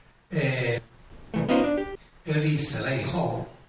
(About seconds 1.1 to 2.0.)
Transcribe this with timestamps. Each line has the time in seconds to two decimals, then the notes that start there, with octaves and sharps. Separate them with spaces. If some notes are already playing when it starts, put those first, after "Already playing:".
1.34 C2 E3 A3
1.49 B3 C#4 D#4 F4 C5
1.64 D4
1.78 G4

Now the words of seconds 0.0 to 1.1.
呃，